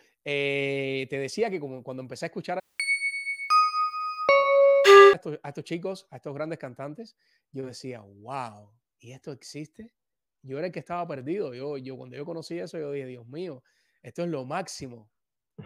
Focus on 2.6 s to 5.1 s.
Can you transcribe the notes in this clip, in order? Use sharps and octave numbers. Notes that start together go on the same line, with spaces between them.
C#7
D#6
C#5
G4 G#6